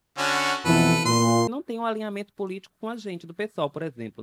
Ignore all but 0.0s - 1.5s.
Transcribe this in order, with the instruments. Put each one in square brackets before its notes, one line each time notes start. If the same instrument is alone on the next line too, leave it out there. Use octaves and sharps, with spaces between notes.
[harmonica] D3 C#4 F#4
[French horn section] F2 B2 E3 [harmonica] A4 B4
[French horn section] A#2 [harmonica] C6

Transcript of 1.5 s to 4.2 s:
não têm um alinhamento político com a gente, do pessoal, por exemplo.